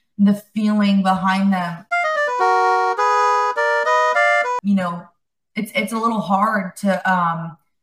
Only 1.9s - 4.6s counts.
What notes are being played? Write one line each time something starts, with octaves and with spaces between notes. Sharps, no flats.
F5
D#5
D5
B4
F#4 A#4
G#4 B4
A#4 D5
B4 D#5
D5 F5
B4